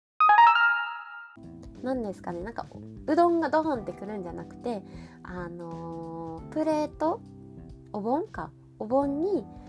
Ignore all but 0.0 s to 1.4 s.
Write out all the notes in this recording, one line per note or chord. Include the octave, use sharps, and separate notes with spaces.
D#6
G#5
A#5
E6
F6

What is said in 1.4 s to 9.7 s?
何ですかね。なんかうどんがドホンってくるんじゃなくてあのー、プレート？お盆？か。お盆に